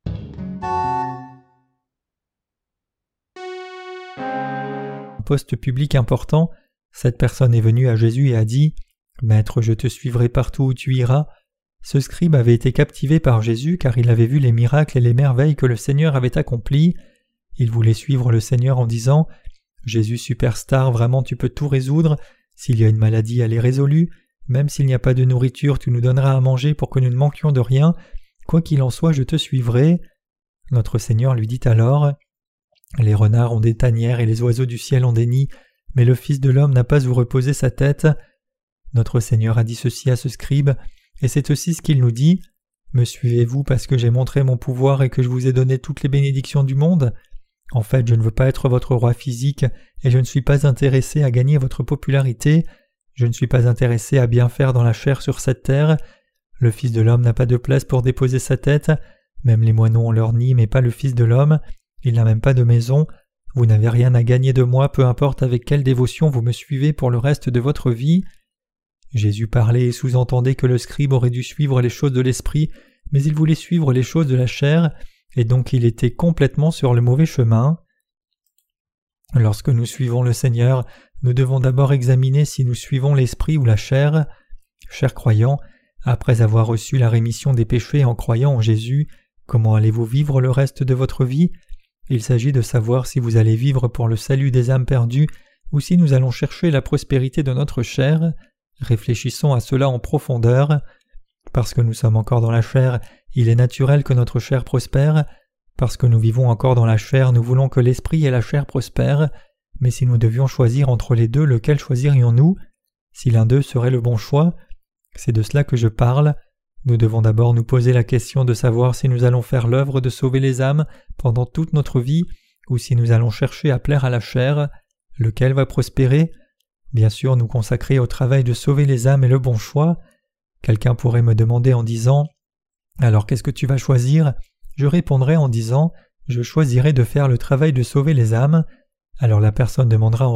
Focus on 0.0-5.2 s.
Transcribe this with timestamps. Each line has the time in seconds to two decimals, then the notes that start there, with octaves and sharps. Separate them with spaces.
0.06 C#2 G#2 E3
0.19 D#2 C#3
0.38 C#3 F#3 G#3
0.62 F2 F#4 A5
0.83 C3
3.36 F#4
4.17 C#3 G#3 C4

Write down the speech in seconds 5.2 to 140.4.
poste public important. Cette personne est venue à Jésus et a dit Maître, je te suivrai partout où tu iras. Ce scribe avait été captivé par Jésus car il avait vu les miracles et les merveilles que le Seigneur avait accomplis. Il voulait suivre le Seigneur en disant Jésus superstar, vraiment tu peux tout résoudre. S'il y a une maladie, elle est résolue. Même s'il n'y a pas de nourriture, tu nous donneras à manger pour que nous ne manquions de rien. Quoi qu'il en soit, je te suivrai. Notre Seigneur lui dit alors les renards ont des tanières et les oiseaux du ciel ont des nids, mais le Fils de l'homme n'a pas où reposer sa tête. Notre Seigneur a dit ceci à ce scribe, et c'est aussi ce qu'il nous dit. Me suivez-vous parce que j'ai montré mon pouvoir et que je vous ai donné toutes les bénédictions du monde? En fait, je ne veux pas être votre roi physique, et je ne suis pas intéressé à gagner votre popularité, je ne suis pas intéressé à bien faire dans la chair sur cette terre. Le Fils de l'homme n'a pas de place pour déposer sa tête, même les moineaux ont leur nid, mais pas le Fils de l'homme. Il n'a même pas de maison. Vous n'avez rien à gagner de moi, peu importe avec quelle dévotion vous me suivez pour le reste de votre vie. Jésus parlait et sous-entendait que le scribe aurait dû suivre les choses de l'esprit, mais il voulait suivre les choses de la chair, et donc il était complètement sur le mauvais chemin. Lorsque nous suivons le Seigneur, nous devons d'abord examiner si nous suivons l'esprit ou la chair. Chers croyants, après avoir reçu la rémission des péchés en croyant en Jésus, comment allez-vous vivre le reste de votre vie? Il s'agit de savoir si vous allez vivre pour le salut des âmes perdues ou si nous allons chercher la prospérité de notre chair. Réfléchissons à cela en profondeur. Parce que nous sommes encore dans la chair, il est naturel que notre chair prospère. Parce que nous vivons encore dans la chair, nous voulons que l'esprit et la chair prospèrent. Mais si nous devions choisir entre les deux, lequel choisirions-nous? Si l'un d'eux serait le bon choix C'est de cela que je parle. Nous devons d'abord nous poser la question de savoir si nous allons faire l'œuvre de sauver les âmes pendant toute notre vie, ou si nous allons chercher à plaire à la chair, lequel va prospérer. Bien sûr, nous consacrer au travail de sauver les âmes est le bon choix. Quelqu'un pourrait me demander en disant Alors qu'est-ce que tu vas choisir? Je répondrai en disant Je choisirai de faire le travail de sauver les âmes. Alors la personne demandera en